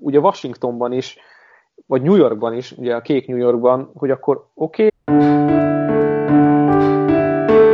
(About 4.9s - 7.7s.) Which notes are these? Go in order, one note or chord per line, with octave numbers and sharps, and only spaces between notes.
D3
E4
A3
D3
G4
E4
A3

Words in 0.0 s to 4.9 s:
ugye Washingtonban is, vagy New Yorkban is, ugye a kék New Yorkban, hogy akkor oké,